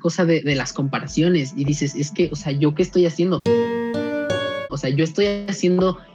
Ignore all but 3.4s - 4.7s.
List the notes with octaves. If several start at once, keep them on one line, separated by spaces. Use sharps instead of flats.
A#3
D4
C#5